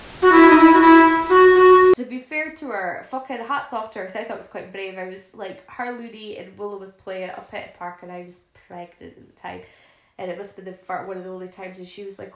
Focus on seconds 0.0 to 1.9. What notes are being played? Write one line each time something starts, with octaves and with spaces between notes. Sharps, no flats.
F#4
E4
D#4
E4
F#4
E4
F#4
F#4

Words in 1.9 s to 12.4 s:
To be fair to her, fucking hats off to her. Cause I thought it was quite brave. I was like, her, Looney, and Willow was playing at a pet park, and I was pregnant at the time. And it must be the first, one of the only times that she was like,